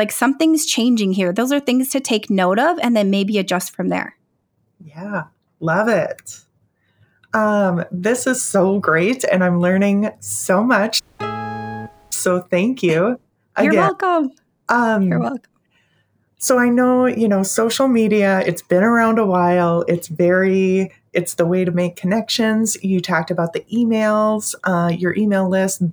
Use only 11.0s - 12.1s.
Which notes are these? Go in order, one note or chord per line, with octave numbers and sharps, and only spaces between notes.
A2 G#4 E5 G#5